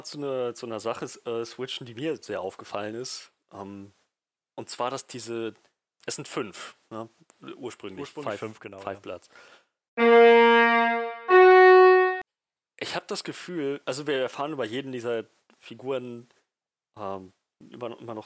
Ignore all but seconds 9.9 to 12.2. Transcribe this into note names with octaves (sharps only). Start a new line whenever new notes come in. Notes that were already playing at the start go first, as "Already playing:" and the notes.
A#3
F#4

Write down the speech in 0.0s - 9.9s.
zu, ne, zu einer Sache äh, switchen, die mir sehr aufgefallen ist. Ähm, und zwar, dass diese, es sind fünf, ne? ursprünglich, ursprünglich five, fünf, genau. Five ja. Bloods